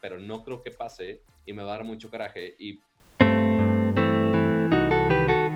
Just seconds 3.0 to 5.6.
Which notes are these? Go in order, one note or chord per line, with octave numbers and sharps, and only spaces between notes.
G2 A3 C4
G2
E3 A3 C4
E3
C2 D#4 F#4
F#4 A4
D#3 G4 B4
F#4 A4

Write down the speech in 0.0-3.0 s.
Pero no creo que pase y me va a dar mucho coraje. Y